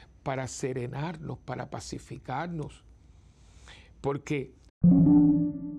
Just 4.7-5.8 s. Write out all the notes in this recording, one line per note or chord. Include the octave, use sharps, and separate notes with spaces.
F3
C#4
E3
D4